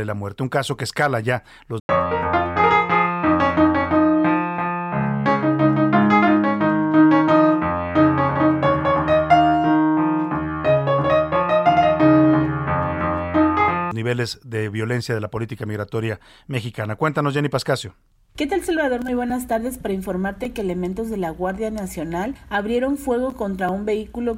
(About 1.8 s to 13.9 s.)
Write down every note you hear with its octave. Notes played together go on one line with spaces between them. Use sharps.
F2 C#5
A#4
F2
F4
F3 G#4
A#4
G#4
F3 G#4
F2 D#4
C#4
F2 D#4
C#4
F3 D#4
F3
F3
C#2
C#3 C#4
D#4
C#2 D#4
D#4
G#2 F4
G#4
F4
G#2 D#4
C#4
D#3 D#4
D#3 D#4
C#4
F3 D#4
F2
C#3 D#4
C#4
F2
C#4
D#4
D#2 C#5
C#5
D#2
D#5
D#3 F5
D#3
F3
D#2
C#3 D#5
C#5
D#2
C#5
D#5
F3 C#5
D#5
D#2 F5
F5
D#5
C#3 D#4
D#2
F2
F2
F3 D#4
G#4
F3